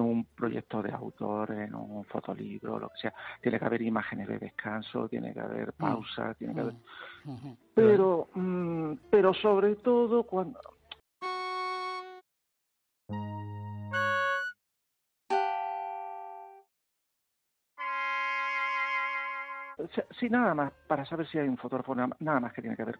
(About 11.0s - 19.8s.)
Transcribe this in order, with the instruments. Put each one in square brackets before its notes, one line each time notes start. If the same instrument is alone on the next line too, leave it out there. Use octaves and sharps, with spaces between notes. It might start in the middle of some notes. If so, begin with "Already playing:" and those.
[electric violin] F#4 [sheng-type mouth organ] C#6
[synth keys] G#2 G#3 A#5
[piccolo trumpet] C#5 [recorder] F#6
[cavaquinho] G4 F#5 [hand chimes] F5 A5
[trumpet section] C#4 C6